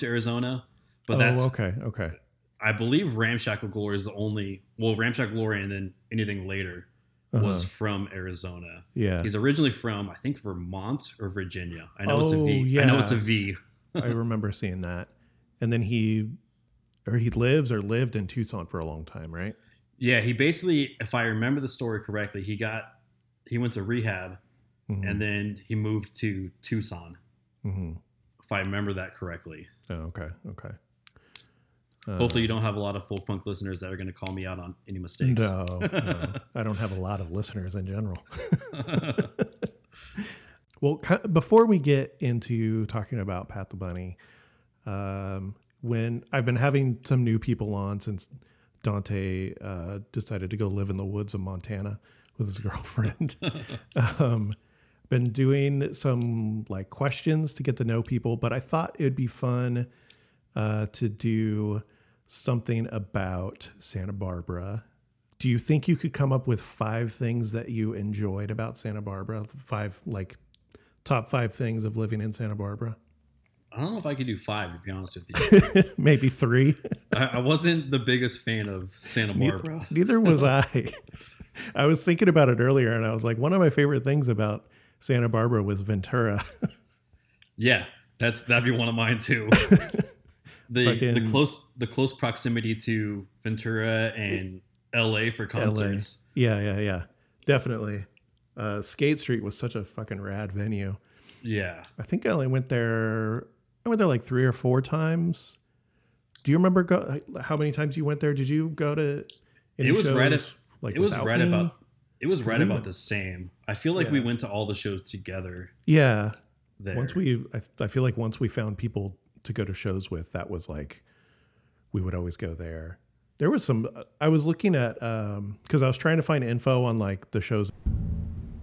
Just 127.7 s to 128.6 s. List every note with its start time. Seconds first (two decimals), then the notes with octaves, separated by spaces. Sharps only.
127.86 E2 A2
128.37 D#1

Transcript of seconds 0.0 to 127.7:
to Arizona, but oh, that's okay, okay. I believe Ramshackle Glory is the only. Well, Ramshackle Glory and then anything later was from Arizona. Uh-huh. Yeah, He's originally from I think Vermont or Virginia. I know it's a Oh, V. I know it's a V. I remember seeing that. And then he, or he lives or lived in Tucson for a long time, right? Yeah, he basically, if I remember the story correctly, he got he went to rehab Mhm. and then he moved to Tucson. hmm If I remember that correctly. Oh, okay, okay. Hopefully, you don't have a lot of folk punk listeners that are going to call me out on any mistakes. No, no, I don't have a lot of listeners in general. well, before we get into talking about Pat the Bunny, um, when I've been having some new people on since Dante uh, decided to go live in the woods of Montana with his girlfriend, um, been doing some like questions to get to know people, but I thought it'd be fun uh, to do something about Santa Barbara. Do you think you could come up with five things that you enjoyed about Santa Barbara? Five, like, top five things of living in Santa Barbara? I don't know if I could do five, to be honest with you. Maybe three. I, I wasn't the biggest fan of Santa Barbara. Neither was I. I was thinking about it earlier and I was like, one of my favorite things about Santa Barbara was Ventura. Yeah, that's that'd be one of mine too. The the close the close proximity to Ventura and LA for concerts. yeah, yeah, yeah. Definitely. Uh, Skate Street was such a fucking rad venue. Yeah. I think I only went there. I went there like three or four times. Do you remember go, how many times you went there? Did you go to? It was right at- like it was right about it was right we about went- the same. I feel like we went to all the shows together Yeah. there. Once we, I, I feel like once we found people to go to shows with, that was like, we would always go there. There was some. I was looking at because I was trying to find info on like the shows